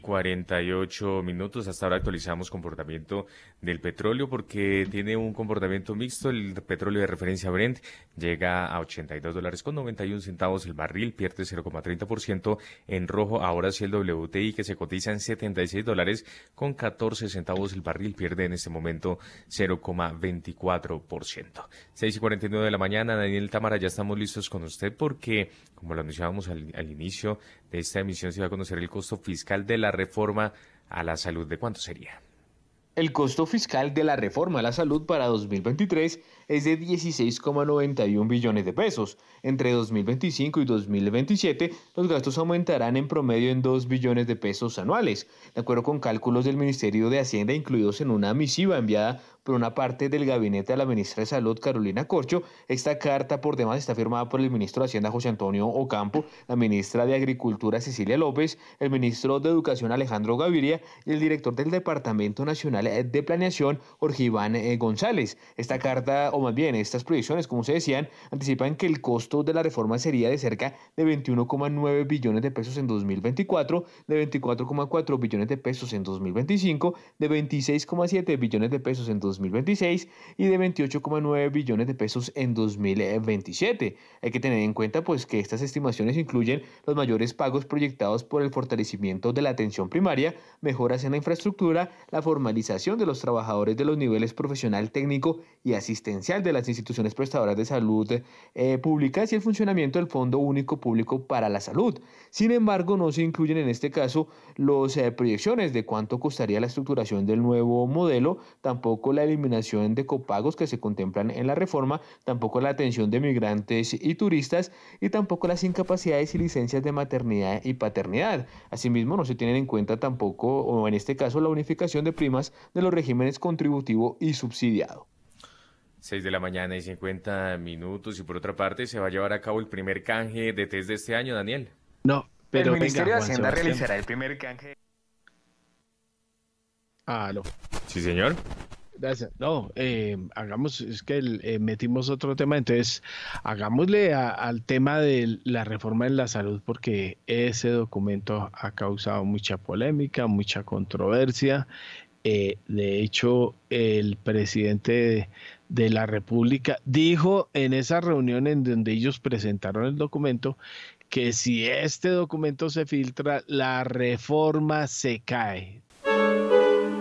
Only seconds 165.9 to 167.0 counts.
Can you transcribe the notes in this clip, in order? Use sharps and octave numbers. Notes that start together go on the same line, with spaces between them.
G#3 D4 A4 C#5
G#3 D4 G#4 B4